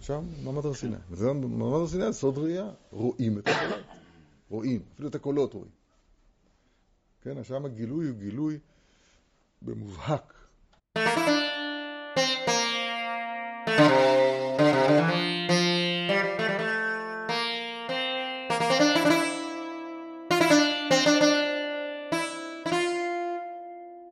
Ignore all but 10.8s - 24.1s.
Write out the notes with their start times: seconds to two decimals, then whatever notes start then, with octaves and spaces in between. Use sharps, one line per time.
10.96 A3
11.06 A#3
11.17 E4
11.27 D4
12.16 C4
12.47 A#3
13.67 A3
13.78 D3
13.88 C3
14.59 D3
14.73 C3
14.88 D3
14.98 E3
15.08 F3
15.49 F3
16.09 G3
16.23 G3
16.39 A3
16.49 G3
16.59 A3
17.29 A#3
17.89 C4
18.50 A#3
18.60 A#3
18.70 C4
18.80 D4
18.95 E4
19.05 D4
19.10 E4
20.31 F4
20.41 E4
20.50 D4
20.91 C4
21.06 D4
21.21 D4
22.12 E4
22.66 E4
22.72 F4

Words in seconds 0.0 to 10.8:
שם מעמד הר סיני. מעמד הר סיני זה סוד ראייה, רואים את הקולות, רואים, אפילו את הקולות רואים. כן, שם הגילוי הוא גילוי במובהק,